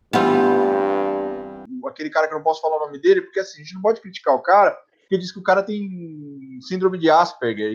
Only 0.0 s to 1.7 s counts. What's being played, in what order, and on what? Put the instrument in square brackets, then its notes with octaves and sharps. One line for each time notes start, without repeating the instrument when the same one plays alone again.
[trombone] G2 [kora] E3 G3 C4 [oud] B3 F4